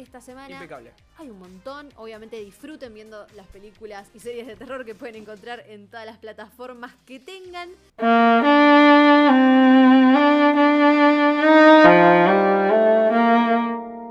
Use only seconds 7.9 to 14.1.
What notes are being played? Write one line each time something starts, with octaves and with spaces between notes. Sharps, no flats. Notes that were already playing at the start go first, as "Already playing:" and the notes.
A#3
D4
C4
D4
D4
D#4
F3
G3
A3
A#3